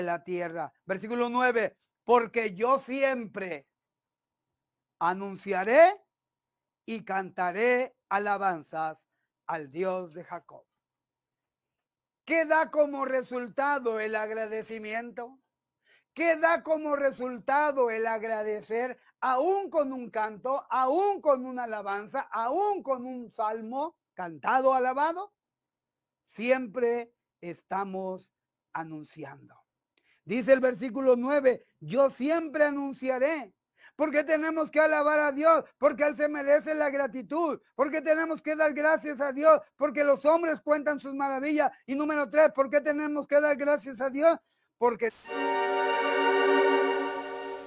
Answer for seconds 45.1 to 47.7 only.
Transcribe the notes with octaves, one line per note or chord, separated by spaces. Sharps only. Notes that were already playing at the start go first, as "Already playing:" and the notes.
C#4 G4 A#4 D5 F#5 A#5